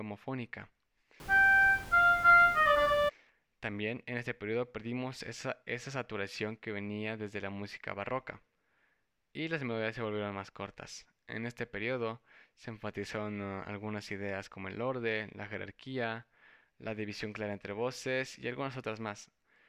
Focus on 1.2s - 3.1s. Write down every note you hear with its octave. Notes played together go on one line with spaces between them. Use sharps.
G5
F5
F5
D#5
D5
D5
D5